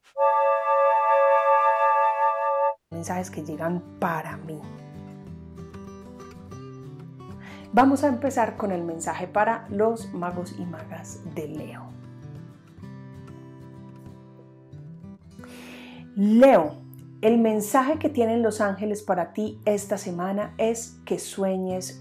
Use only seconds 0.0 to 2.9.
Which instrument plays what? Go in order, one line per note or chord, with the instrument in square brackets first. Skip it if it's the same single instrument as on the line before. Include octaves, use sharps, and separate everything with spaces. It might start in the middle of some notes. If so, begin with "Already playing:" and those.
[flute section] C#5 E5 A5 D6